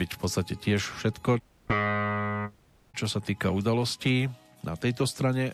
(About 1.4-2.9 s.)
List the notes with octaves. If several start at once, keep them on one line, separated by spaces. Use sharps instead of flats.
G#2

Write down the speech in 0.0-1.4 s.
byť v podstate tiež všetko,